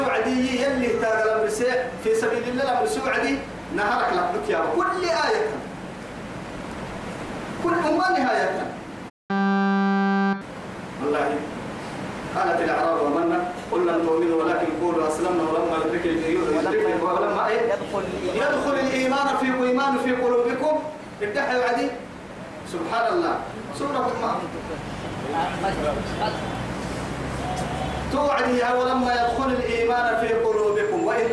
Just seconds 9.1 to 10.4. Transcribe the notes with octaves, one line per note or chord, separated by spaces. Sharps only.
G3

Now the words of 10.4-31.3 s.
والله قالت الأعراب ومنا قل لن تؤمنوا ولكن قولوا أسلمنا ولما يدرك ولما إيه؟ يدخل الإيمان. يدخل الإيمان في الإيمان في قلوبكم. افتحوا عدي. سبحان الله سورة ما توعدي ولما يدخل الإيمان في قلوبكم. وإن